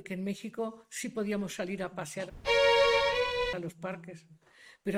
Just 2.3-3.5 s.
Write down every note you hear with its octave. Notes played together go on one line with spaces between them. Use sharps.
A#4 C#5
B4